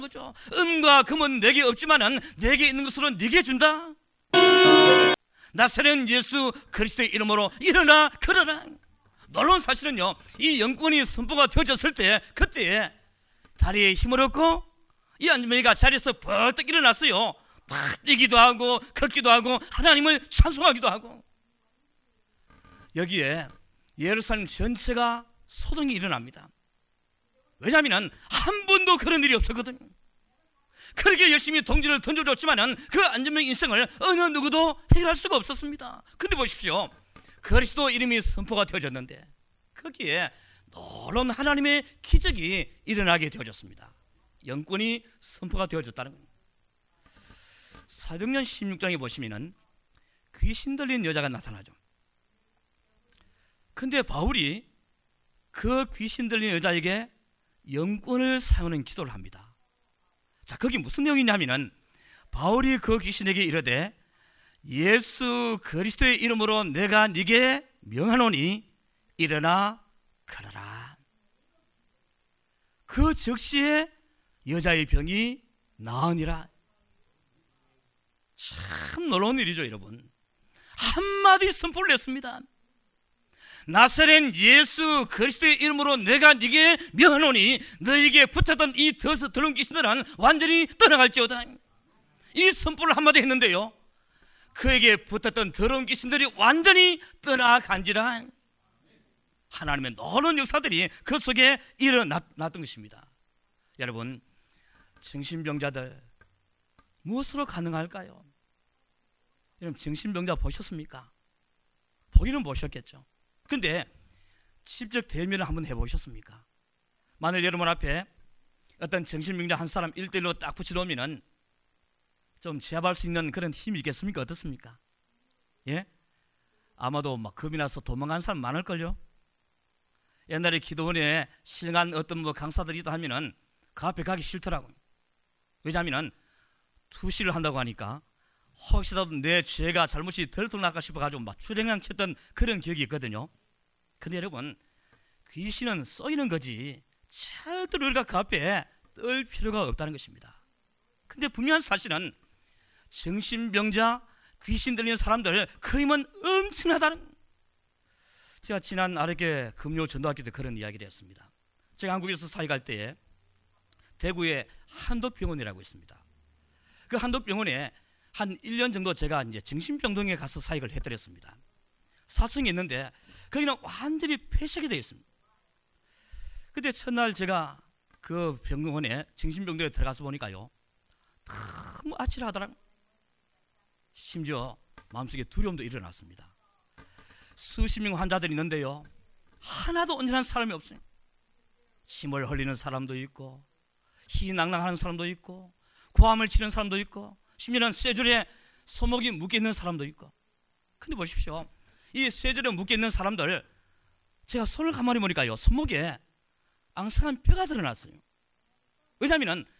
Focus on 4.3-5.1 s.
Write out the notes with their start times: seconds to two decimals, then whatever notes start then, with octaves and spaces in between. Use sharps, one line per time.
4.34 F4 F#4
4.64 D#4 F4
4.86 C5 D5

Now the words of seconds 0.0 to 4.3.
거죠. 은과 금은 내게 없지만은 내게 있는 것으로 네게 준다.